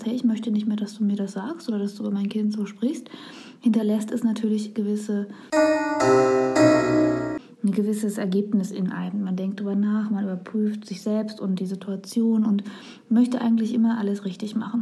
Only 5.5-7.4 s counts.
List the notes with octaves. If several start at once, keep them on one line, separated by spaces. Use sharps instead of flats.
D4 D#4
C3 C4 E4
B1 C#4 D#4 E4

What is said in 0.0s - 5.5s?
hey, ich möchte nicht mehr, dass du mir das sagst oder dass du über mein Kind so sprichst, hinterlässt es natürlich gewisse,